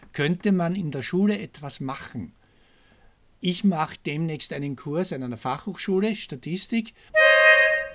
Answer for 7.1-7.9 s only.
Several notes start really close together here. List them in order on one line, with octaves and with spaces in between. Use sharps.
D#5 C5 C#5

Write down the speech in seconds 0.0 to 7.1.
könnte man in der Schule etwas machen. Ich mache demnächst einen Kurs an einer Fachhochschule Statistik.